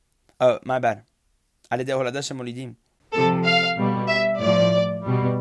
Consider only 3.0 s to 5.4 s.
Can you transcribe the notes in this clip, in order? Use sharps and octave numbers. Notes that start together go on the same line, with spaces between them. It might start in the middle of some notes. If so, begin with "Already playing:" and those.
C3 F3 A4
F5
B2 G3
E5
A2 F3 D5
B2 G3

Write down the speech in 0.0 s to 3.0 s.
Oh, my bad